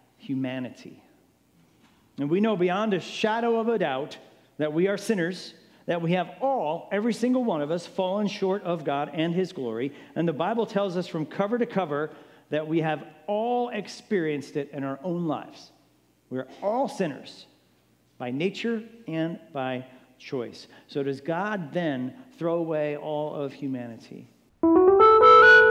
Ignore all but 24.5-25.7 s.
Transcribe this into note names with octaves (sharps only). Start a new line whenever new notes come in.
E4
F#4
G4
A4 E6
B4 E6
A4 F#6